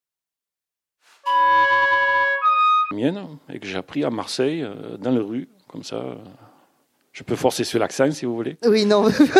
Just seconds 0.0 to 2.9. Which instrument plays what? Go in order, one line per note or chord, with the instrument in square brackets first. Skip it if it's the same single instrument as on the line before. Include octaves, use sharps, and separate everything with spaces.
[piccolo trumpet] C#5 [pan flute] B5
[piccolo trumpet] D#6